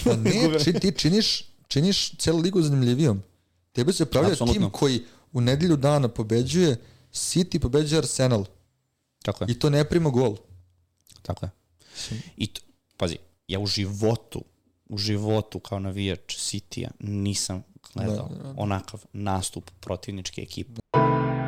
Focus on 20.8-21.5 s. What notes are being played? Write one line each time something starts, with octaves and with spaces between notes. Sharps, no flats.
C2 C3 D#3 A3 B4 B5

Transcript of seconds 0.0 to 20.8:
Pa ne, či, ti činiš, činiš celu ligu zanimljivijom. Tebe se pravlja tim koji u nedelju dana pobeđuje City pobeđuje Arsenal Tako je, i to ne prima gol. tako je. I to, pazi, ja u životu, u životu kao navijač City-a nisam gledao Da, da, onakav nastup protivničke ekipe.